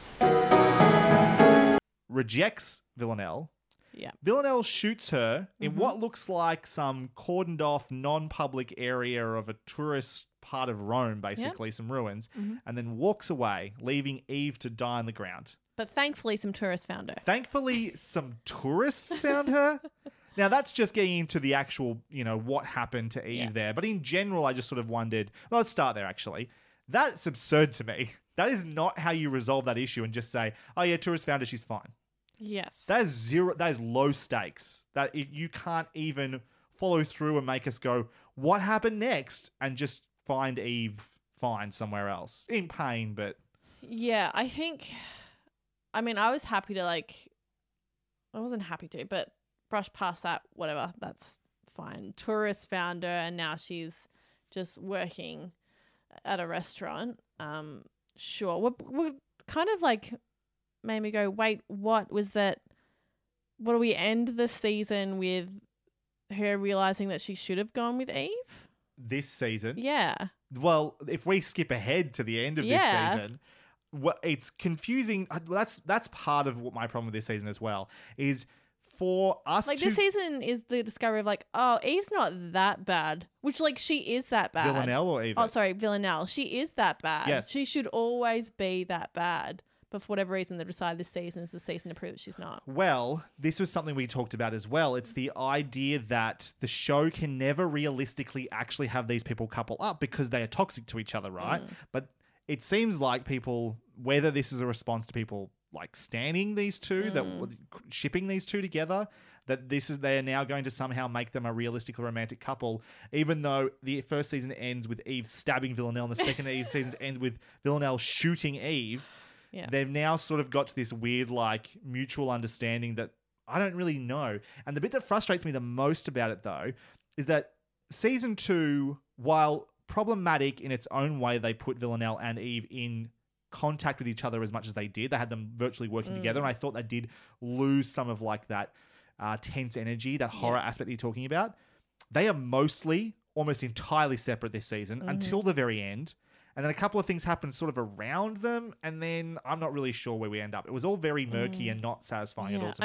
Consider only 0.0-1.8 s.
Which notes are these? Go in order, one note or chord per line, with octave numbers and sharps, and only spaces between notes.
D#3 F#3 B3
B2 F#3 B3 D#4
E3 A3 E4 G#4
A2 E3 G#3
D#3 A3 C#4 G#4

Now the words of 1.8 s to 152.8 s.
Rejects Villanelle. Yeah. Villanelle shoots her in Mhm. what looks like some cordoned off, non public area of a tourist part of Rome, basically, some ruins, Mhm. and then walks away, leaving Eve to die on the ground. But thankfully, some tourists found her. Thankfully, some tourists found her. Now that's just getting into the actual, you know, what happened to Eve Yeah. there. But in general, I just sort of wondered. Well, let's start there. Actually, that's absurd to me. That is not how you resolve that issue and just say, "Oh yeah, tourists found her. She's fine." Yes. That is zero. That is low stakes. That it, you can't even follow through and make us go, "What happened next?" and just find Eve fine somewhere else in pain, but Yeah, I think. I mean, I was happy to like. I wasn't happy to, but brush past that. Whatever, that's fine. Tourists found her, and now she's just working at a restaurant. Um, sure. we're kind of like made me go, wait, what was that? What do we end the season with? Her realizing that she should have gone with Eve. this season, Yeah. Well, if we skip ahead to the end of Yeah. this season, what it's confusing. uh, That's that's part of what my problem with this season as well is for us Like to this season is the discovery of like, oh, Eve's not that bad. Which like she is that bad. Villanelle or Eve? Oh, sorry, Villanelle. She is that bad. Yes. She should always be that bad. But for whatever reason, they decided this season is the season to prove that she's not. Well, this was something we talked about as well. It's the idea that the show can never realistically actually have these people couple up because they are toxic to each other, right? Mm. But it seems like people, whether this is a response to people like standing these two, that Mm. shipping these two together, that this is they are now going to somehow make them a realistically romantic couple, even though the first season ends with Eve stabbing Villanelle, and the second season ends with Villanelle shooting Eve Yeah. they've now sort of got to this weird like mutual understanding that I don't really know. And the bit that frustrates me the most about it though is that season 2 while problematic in its own way they put Villanelle and Eve in contact with each other as much as they did. They had them virtually working Mm. together and I thought they did lose some of like that uh, tense energy, that horror aspect that you're talking about, they are mostly almost entirely separate this season Mm-hmm. until the very end. And then a couple of things happen sort of around them, and then I'm not really sure where we end up. It was all very murky mm. and not satisfying at all to me.